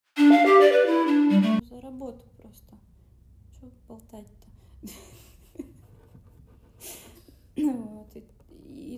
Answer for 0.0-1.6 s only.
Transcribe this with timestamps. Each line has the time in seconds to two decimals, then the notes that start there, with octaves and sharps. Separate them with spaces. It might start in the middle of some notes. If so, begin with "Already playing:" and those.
0.17 D4
0.32 F5
0.46 G4
0.60 D5
0.72 B4
0.86 E4
1.07 D4
1.30 G3
1.42 A3